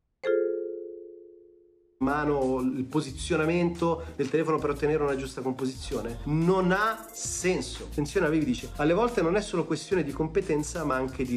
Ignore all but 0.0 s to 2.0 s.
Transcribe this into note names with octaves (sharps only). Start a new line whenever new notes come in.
F4 G#4 A4 C5